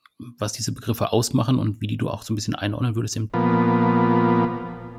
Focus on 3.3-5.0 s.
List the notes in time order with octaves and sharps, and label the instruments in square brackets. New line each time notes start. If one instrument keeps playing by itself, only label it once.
[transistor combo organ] A#2 F3 B3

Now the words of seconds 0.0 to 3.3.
was diese Begriffe ausmachen und wie die du auch so ein bisschen einordnen würdest im